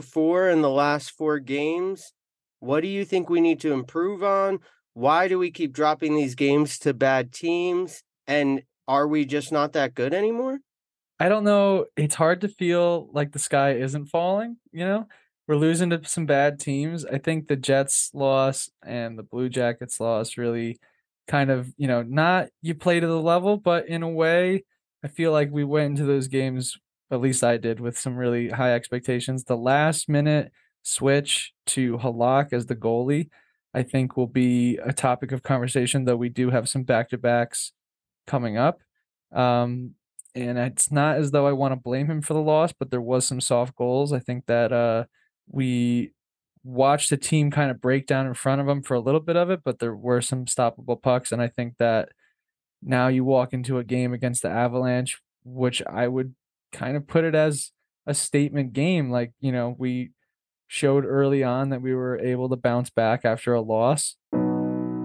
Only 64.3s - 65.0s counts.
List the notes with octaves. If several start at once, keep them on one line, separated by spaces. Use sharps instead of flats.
B2 F#3 B3 D#4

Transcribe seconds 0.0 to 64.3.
four in the last four games. What do you think we need to improve on? Why do we keep dropping these games to bad teams? And are we just not that good anymore? I don't know. It's hard to feel like the sky isn't falling, you know? We're losing to some bad teams. I think the Jets loss and the Blue Jackets loss really kind of, you know, not you play to the level, but in a way, I feel like we went into those games, at least I did, with some really high expectations. The last minute switch to Halak as the goalie, I think will be a topic of conversation, though we do have some back to backs coming up. Um, and it's not as though I want to blame him for the loss, but there was some soft goals. I think that uh, we watched the team kind of break down in front of them for a little bit of it, but there were some stoppable pucks. And I think that now you walk into a game against the Avalanche, which I would kind of put it as a statement game. Like, you know, we showed early on that we were able to bounce back after a loss.